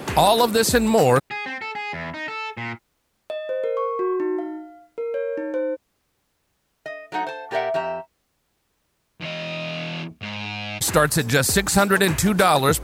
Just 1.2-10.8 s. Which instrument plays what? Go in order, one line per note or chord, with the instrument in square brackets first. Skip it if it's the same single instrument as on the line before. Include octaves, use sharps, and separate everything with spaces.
[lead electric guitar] G#4
C4
A4
G#4
E2
D#4
A4
A#2
[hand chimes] D#5
C5
A#4
C#6
F#4
D#4
F5
A#4
C#5
D#4
C5
[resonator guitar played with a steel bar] D#5
F#3 A3 D#4 F#5
C5 A5
A#2 G4 A#4 D5 E5 F#5
F2 G4 E5 A#5
[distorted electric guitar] E2 D#5
G#2